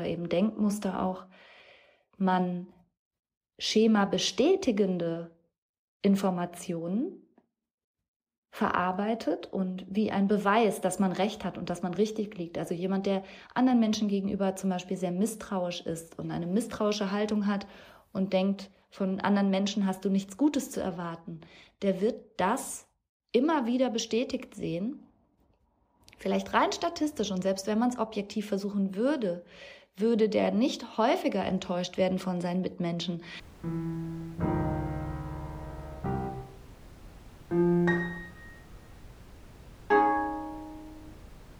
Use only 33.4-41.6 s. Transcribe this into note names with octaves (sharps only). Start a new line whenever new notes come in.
E3
G1 C#2 D#3
C2 G4
F3
A#6
C#4 D#4 G#4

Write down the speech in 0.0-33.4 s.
eben Denkmuster auch, man Schema bestätigende Informationen verarbeitet und wie ein Beweis, dass man recht hat und dass man richtig liegt. Also jemand, der anderen Menschen gegenüber zum Beispiel sehr misstrauisch ist und eine misstrauische Haltung hat und denkt, von anderen Menschen hast du nichts Gutes zu erwarten, der wird das immer wieder bestätigt sehen, vielleicht rein statistisch und selbst wenn man es objektiv versuchen würde, würde der nicht häufiger enttäuscht werden von seinen Mitmenschen.